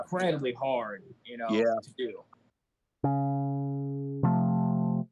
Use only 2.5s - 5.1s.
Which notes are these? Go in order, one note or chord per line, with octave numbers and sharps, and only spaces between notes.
C#3
C3 F3 A3